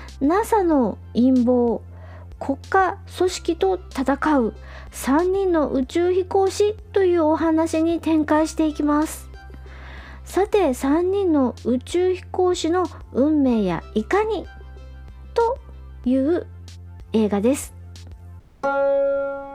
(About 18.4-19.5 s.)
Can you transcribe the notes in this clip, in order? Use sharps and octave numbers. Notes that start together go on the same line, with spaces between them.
C#4